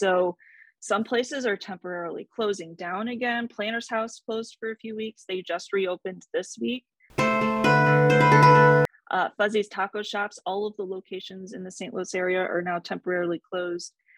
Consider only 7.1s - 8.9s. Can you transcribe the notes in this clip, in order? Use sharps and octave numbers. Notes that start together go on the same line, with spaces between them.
A3 C5
A3
D3 B4
D3
A3 C5
B4
D3 A4
B4
A3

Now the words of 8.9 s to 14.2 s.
Uh, Fuzzy's Taco Shops, all of the locations in the St. Louis area are now temporarily closed.